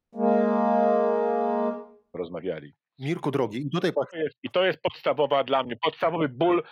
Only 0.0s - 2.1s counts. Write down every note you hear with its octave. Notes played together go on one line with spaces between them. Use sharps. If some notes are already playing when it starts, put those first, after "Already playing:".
G#3 A#3